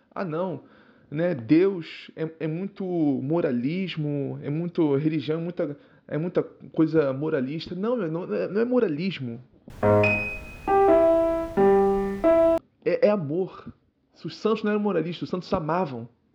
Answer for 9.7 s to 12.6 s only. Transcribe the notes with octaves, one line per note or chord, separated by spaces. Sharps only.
G#2
D#7
G4
E4
G3
E4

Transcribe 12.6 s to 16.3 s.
É, é, amor. Os santos não eram moralistas, os santos amavam.